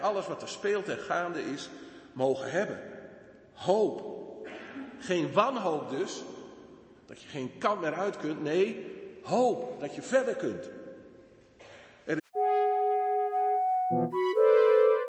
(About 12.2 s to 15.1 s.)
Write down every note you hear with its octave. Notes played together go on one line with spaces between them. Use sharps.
G#4 F#5
F#5
B2 E3 F3
F#4 B5 C#6
A4 B4 C5 D5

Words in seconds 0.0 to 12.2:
alles wat er speelt en gaande is, mogen hebben. Hoop. Geen wanhoop dus, dat je geen kant meer uit kunt. Nee, hoop dat je verder kunt. Er